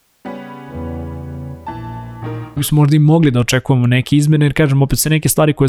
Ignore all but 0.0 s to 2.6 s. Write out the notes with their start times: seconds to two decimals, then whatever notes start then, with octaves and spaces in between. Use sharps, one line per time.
0.25 C#3 G3 B3 C#4
0.70 E2
1.67 A#1 E3 A5
2.22 A1 A#2 D#3 A#4